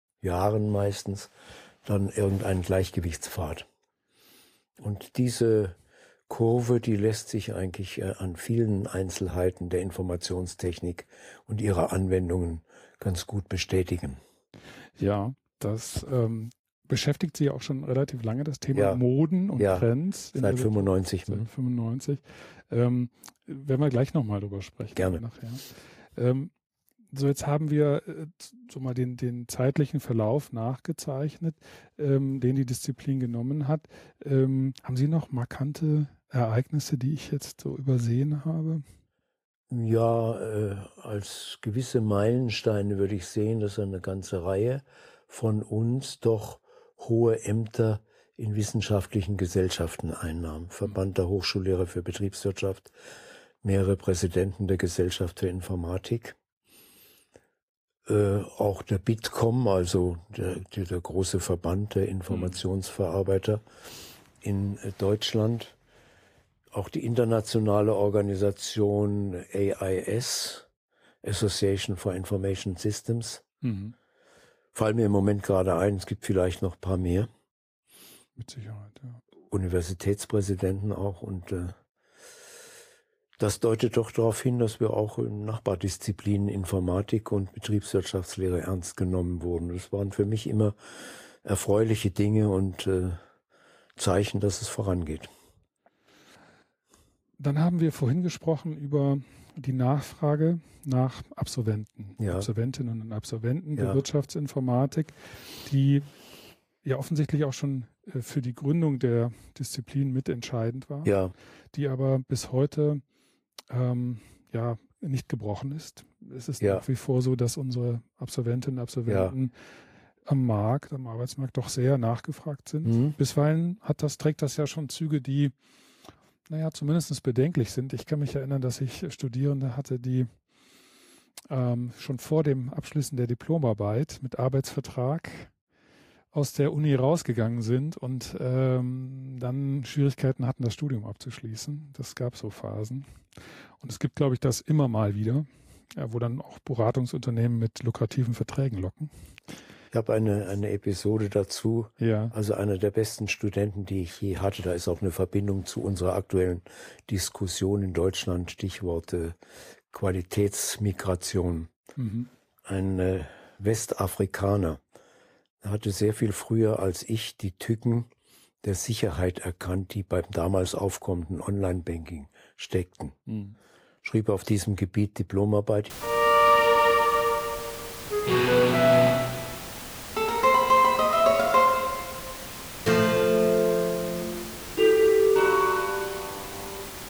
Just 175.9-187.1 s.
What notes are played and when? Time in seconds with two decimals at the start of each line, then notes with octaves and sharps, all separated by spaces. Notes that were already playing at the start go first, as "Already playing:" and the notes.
176.07 A#4 D5
178.11 G#4
178.27 F2 B2 F#4
178.47 B4
178.73 E5
180.16 A4
180.28 A#4
180.43 C5
180.54 B5
180.70 C5
180.84 B5
180.99 D#5
181.13 E5
181.26 C#5
181.39 F5
181.54 C5
182.86 F3 A3
184.77 E4 F#4 G4 A4
185.36 G2 F#4 A#5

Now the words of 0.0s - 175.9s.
Jahren meistens dann irgendeinen Gleichgewichtspfad. Und diese Kurve, die lässt sich eigentlich äh, an vielen Einzelheiten der Informationstechnik und ihrer Anwendungen ganz gut bestätigen. Ja, das ähm, beschäftigt Sie auch schon relativ lange, das Thema ja. Moden und ja. Trends. Seit 95. Seit 95. Ähm, werden wir gleich nochmal drüber sprechen. Gerne. Nachher. Ähm, so, jetzt haben wir äh, so mal den, den zeitlichen Verlauf nachgezeichnet, ähm, den die Disziplin genommen hat. Ähm, haben Sie noch markante Ereignisse, die ich jetzt so übersehen habe? Ja, äh, als gewisse Meilensteine würde ich sehen, dass eine ganze Reihe von uns doch hohe Ämter in wissenschaftlichen Gesellschaften einnahm. Verband der Hochschullehrer für Betriebswirtschaft, mehrere Präsidenten der Gesellschaft für Informatik, äh, auch der Bitkom, also der, der, große Verband der Informationsverarbeiter in Deutschland, auch die internationale Organisation AIS, Association for Information Systems, mhm fallen mir im Moment gerade ein, es gibt vielleicht noch ein paar mehr. Mit Sicherheit, ja. Universitätspräsidenten auch und äh, das deutet doch darauf hin, dass wir auch in Nachbardisziplinen Informatik und Betriebswirtschaftslehre ernst genommen wurden. Das waren für mich immer erfreuliche Dinge und äh, Zeichen, dass es vorangeht. Dann haben wir vorhin gesprochen über die Nachfrage nach Absolventen, ja. Absolventinnen und Absolventen der ja. Wirtschaftsinformatik, die ja offensichtlich auch schon äh, für die Gründung der Disziplin mitentscheidend war, ja. die aber bis heute ähm, ja nicht gebrochen ist. Es ist ja. nach wie vor so, dass unsere Absolventinnen und Absolventen am Markt, am Arbeitsmarkt doch sehr nachgefragt sind. Mhm. Bisweilen hat das, trägt das ja schon Züge, die naja, zumindest bedenklich sind. Ich kann mich erinnern, dass ich Studierende hatte, die ähm, schon vor dem Abschließen der Diplomarbeit mit Arbeitsvertrag aus der Uni rausgegangen sind und ähm, dann Schwierigkeiten hatten, das Studium abzuschließen. Das gab so Phasen. Und es gibt, glaube ich, das immer mal wieder, ja, wo dann auch Beratungsunternehmen mit lukrativen Verträgen locken. Ich habe eine, eine Episode dazu. Ja. Also einer der besten Studenten, die ich je hatte. Da ist auch eine Verbindung zu unserer aktuellen Diskussion in Deutschland. Stichworte Qualitätsmigration. Mhm. Ein äh, Westafrikaner hatte sehr viel früher als ich die Tücken der Sicherheit erkannt, die beim damals aufkommenden Online-Banking steckten. Mhm schrieb auf diesem Gebiet Diplomarbeit.